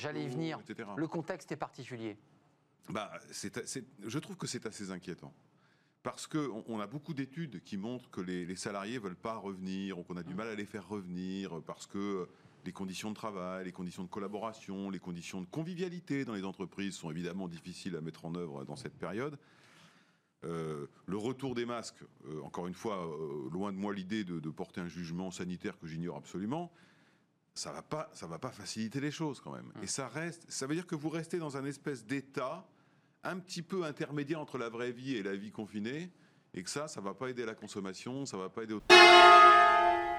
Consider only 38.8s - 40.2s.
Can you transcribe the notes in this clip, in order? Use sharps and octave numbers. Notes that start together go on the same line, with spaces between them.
A3 F4 G#4